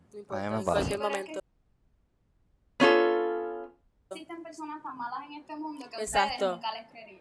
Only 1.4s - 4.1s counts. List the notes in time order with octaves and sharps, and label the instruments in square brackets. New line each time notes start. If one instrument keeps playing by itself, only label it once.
[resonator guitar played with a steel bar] B3 C#4 F4 A4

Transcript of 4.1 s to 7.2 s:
existen personas tan malas en este mundo que Exacto. ustedes nunca les creerían.